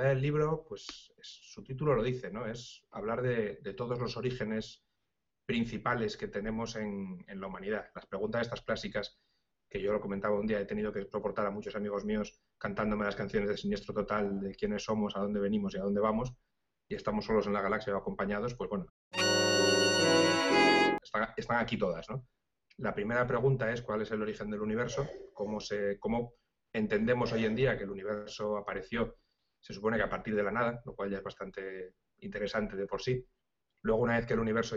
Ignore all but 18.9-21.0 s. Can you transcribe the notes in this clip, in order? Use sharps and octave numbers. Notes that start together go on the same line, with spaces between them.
G#2 F#3 A#5 F#6
G2
E3 C#4 E4 B4
F1 G#4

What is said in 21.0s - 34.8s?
están, aquí todas. La primera pregunta es cuál es el origen del universo, cómo, se, cómo entendemos hoy en día que el universo apareció, se supone que a partir de la nada, lo cual ya es bastante interesante de por sí. Luego, una vez que el universo